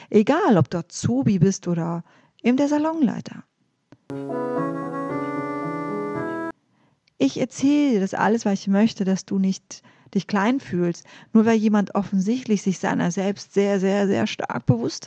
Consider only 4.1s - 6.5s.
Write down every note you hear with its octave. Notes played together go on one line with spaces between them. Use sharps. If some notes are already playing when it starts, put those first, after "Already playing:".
Already playing: C#3
B3 E4
E3 C#4
C#4
B3
C#4
C#3 D4
C#3
E3
G#3
B2 E4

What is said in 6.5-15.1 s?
Ich erzähle dir das alles, weil ich möchte, dass du nicht dich klein fühlst, nur weil jemand offensichtlich sich seiner selbst sehr, sehr, sehr stark bewusst